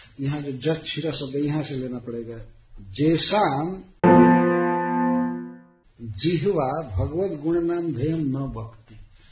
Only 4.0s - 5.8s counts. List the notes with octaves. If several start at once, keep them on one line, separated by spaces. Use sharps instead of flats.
F3 B3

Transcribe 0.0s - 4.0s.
यहाँ जो जत छिरा शब्द यहाँ से लेना पड़ेगा। जैसाम